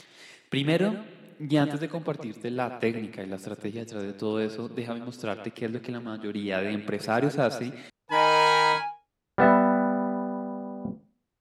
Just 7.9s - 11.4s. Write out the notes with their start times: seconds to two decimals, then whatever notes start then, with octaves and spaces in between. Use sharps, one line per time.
8.11 D#3 D#4 A#4 G#5 B5
9.38 G3 B3 E5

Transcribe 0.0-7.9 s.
Primero, y antes de compartirte la técnica y la estrategia detrás de todo eso, déjame mostrarte qué es lo que la mayoría de empresarios hace